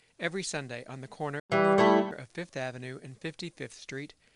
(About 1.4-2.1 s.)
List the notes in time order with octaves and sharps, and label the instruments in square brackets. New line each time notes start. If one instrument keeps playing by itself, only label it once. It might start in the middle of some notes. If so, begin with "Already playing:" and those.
[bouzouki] E3 [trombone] G3
[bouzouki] A3 E4 A4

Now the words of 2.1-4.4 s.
of Fifth Avenue and 55th Street